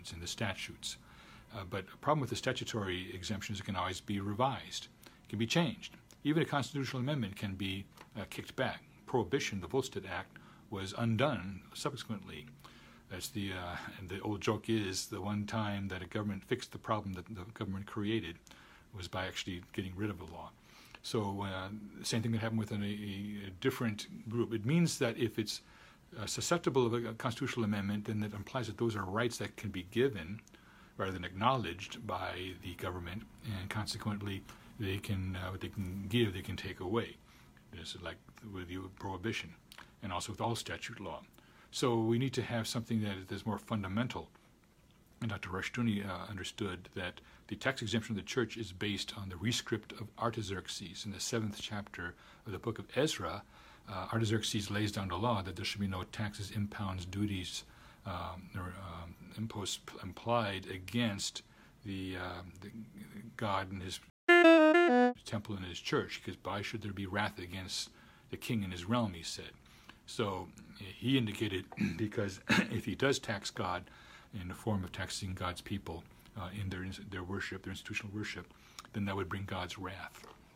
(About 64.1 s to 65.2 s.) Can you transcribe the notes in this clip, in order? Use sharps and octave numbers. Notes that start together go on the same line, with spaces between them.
F4
E4
D#4
F4
B3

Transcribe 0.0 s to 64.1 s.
It's in the statutes. Uh, but a problem with the statutory exemptions, it can always be revised. It can be changed. Even a constitutional amendment can be uh, kicked back. Prohibition, the Volstead Act, was undone subsequently. That's the uh, and the old joke is the one time that a government fixed the problem that the government created was by actually getting rid of a law. So uh, same thing that happened with an, a, a, different group. It means that if it's uh, susceptible of a, constitutional amendment, then that implies that those are rights that can be given rather than acknowledged by the government, and consequently, they can uh, what they can give, they can take away. This is like with the prohibition, and also with all statute law. So we need to have something that is more fundamental. And Dr. Rushdoony uh, understood that the tax exemption of the church is based on the rescript of Artaxerxes in the seventh chapter of the book of Ezra. Uh, Artaxerxes lays down the law that there should be no taxes, impounds, duties, um, or um, imposts implied against the, uh, the, God and His